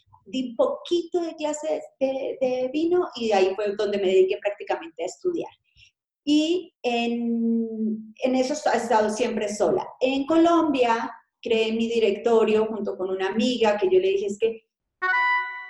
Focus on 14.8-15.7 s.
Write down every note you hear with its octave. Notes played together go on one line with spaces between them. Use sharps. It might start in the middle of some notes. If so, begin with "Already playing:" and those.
F#4
F#5
B5